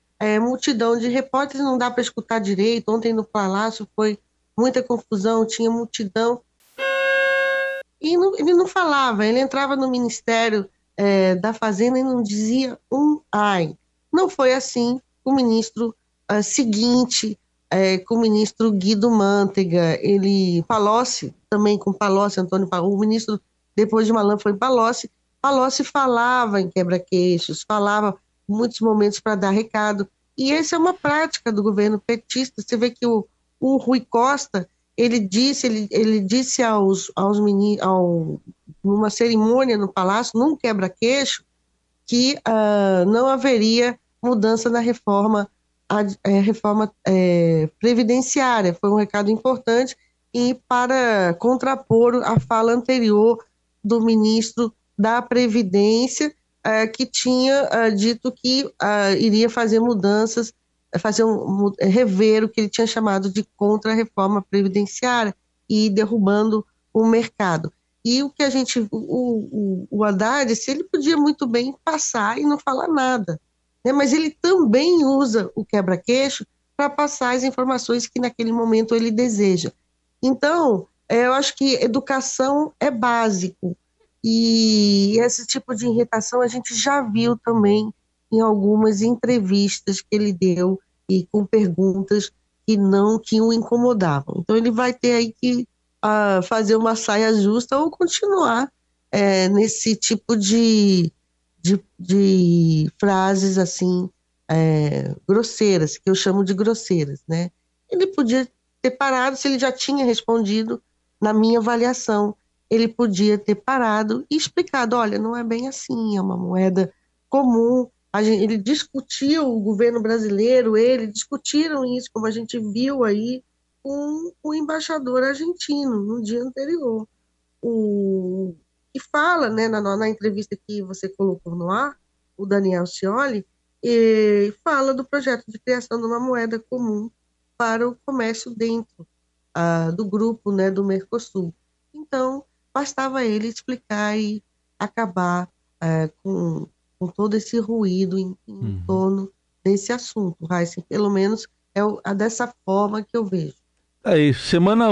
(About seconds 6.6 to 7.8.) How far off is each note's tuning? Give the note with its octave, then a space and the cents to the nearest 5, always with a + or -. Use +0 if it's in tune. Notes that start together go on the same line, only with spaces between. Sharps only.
C#5 -45 F#5 -20